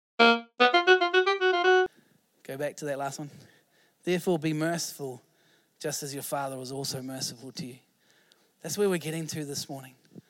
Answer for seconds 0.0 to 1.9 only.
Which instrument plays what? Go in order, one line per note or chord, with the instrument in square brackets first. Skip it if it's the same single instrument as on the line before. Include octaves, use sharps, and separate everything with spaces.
[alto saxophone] A#3
B3
F4
F#4
F4
F#4
G4
F#4
F4
F#4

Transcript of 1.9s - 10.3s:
Go back to that last one. Therefore, be merciful, just as your Father was also merciful to you. That's where we're getting to this morning.